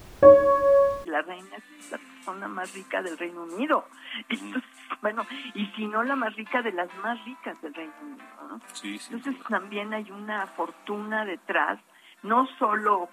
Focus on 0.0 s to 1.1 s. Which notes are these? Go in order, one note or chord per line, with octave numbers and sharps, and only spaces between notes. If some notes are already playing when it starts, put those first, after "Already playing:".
C#5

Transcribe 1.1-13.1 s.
la reina es la persona más rica del Reino Unido. Entonces, bueno, y si no la más rica de las más ricas del Reino Unido, ¿no? Sí, sí. Entonces también hay una fortuna detrás, no solo